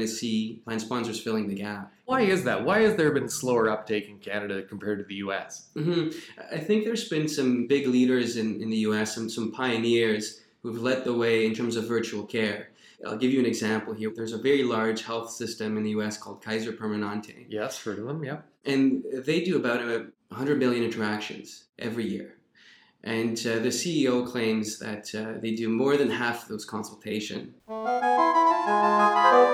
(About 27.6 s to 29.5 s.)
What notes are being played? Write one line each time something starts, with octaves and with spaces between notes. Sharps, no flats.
A3
B3 F5
B3 G#5
E4 C6
E4 B5
B5
F4 A5
G#3 G#5
F4 A5
G#4 G#5
F4 B5
C5
B3 D5